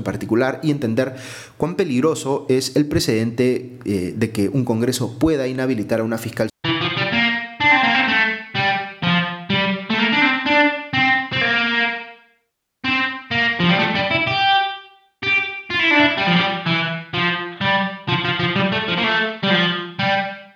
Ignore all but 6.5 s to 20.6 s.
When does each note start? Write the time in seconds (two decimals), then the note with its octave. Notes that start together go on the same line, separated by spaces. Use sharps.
6.65 E3
6.81 F3
6.97 G3
7.12 A#3
7.60 D4
7.71 C4
7.83 A#3
7.94 C4
8.08 A3
8.55 G3
9.03 F3
9.50 G3
9.90 A3
9.98 A#3
10.12 D4
10.22 C4
10.46 D4
10.94 C4
11.33 C4
11.41 A#3
12.85 C4
13.31 A#3
13.60 F3
13.69 G3
13.79 A3
13.95 G3
14.11 E4
14.27 G4
15.23 G4
15.71 F4
15.80 E4
15.91 D4
16.00 E4
16.17 G3
16.26 F3
16.36 G3
16.66 E3
17.14 F3
17.61 G3
18.09 F3
18.25 F3
18.40 F3
18.56 G3
18.72 A3
18.88 F3
18.98 A#3
19.04 A3
19.44 G3
19.51 F3
19.99 G3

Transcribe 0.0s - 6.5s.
particular, y entender cuán peligroso es el precedente eh, de que un Congreso pueda inhabilitar a una fiscal